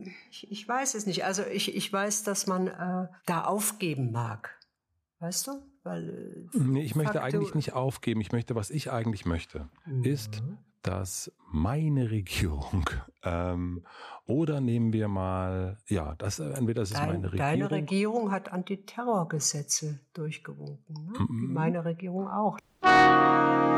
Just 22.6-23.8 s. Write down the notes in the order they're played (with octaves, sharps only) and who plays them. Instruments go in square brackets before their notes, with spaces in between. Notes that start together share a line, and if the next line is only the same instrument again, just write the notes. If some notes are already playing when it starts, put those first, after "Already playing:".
[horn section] C#3 F3 A#3 D#4 F#4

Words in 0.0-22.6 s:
ich, ich weiß es nicht. Also ich, ich weiß, dass man äh, da aufgeben mag. Weißt du? Weil, äh, nee, ich möchte eigentlich nicht aufgeben. Ich möchte, was ich eigentlich möchte, mhm. ist, dass meine Regierung ähm, oder nehmen wir mal, ja, das entweder das ist Dein, meine Regierung. Deine Regierung hat Antiterrorgesetze durchgewunken. Ne? Mhm. Meine Regierung auch.